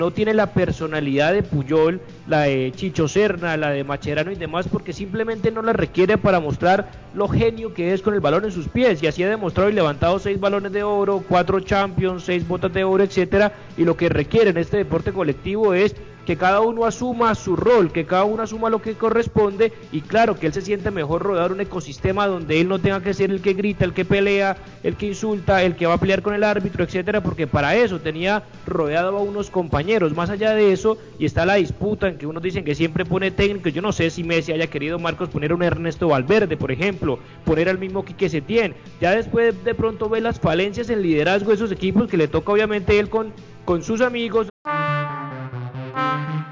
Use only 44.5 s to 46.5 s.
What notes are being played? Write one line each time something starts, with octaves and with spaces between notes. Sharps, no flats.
D#3 D4
D3
C#3
C3
B2
C3
D3 C4
D3
D#3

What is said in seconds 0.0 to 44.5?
no tiene la personalidad de Puyol, la de Chicho Serna, la de Macherano y demás, porque simplemente no la requiere para mostrar lo genio que es con el balón en sus pies. Y así ha demostrado y levantado seis balones de oro, cuatro champions, seis botas de oro, etcétera. Y lo que requiere en este deporte colectivo es que cada uno asuma su rol, que cada uno asuma lo que corresponde y claro que él se siente mejor rodeado de un ecosistema donde él no tenga que ser el que grita, el que pelea, el que insulta, el que va a pelear con el árbitro, etcétera, porque para eso tenía rodeado a unos compañeros. Más allá de eso, y está la disputa en que unos dicen que siempre pone técnico, yo no sé si Messi haya querido Marcos poner un Ernesto Valverde, por ejemplo, poner al mismo Quique Setién. Ya después de pronto ve las falencias en liderazgo de esos equipos que le toca obviamente él con con sus amigos